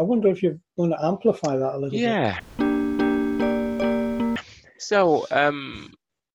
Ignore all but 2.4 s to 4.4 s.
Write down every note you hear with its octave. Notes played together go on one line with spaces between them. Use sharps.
A#3 D4 G4
A#3 D4 G4
A#3 G4 D5
A#3 G4 D5
A#3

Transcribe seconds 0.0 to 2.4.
I wonder if you want to amplify that a little yeah.